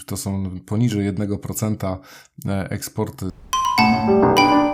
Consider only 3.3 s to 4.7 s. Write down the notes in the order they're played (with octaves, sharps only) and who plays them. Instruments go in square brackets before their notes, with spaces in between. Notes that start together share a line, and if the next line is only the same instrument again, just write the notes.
[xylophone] C6
B5
[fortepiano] A2 [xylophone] F#5 A5
[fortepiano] A2
G3
B1
[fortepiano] D4 [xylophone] G5 B5
[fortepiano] D4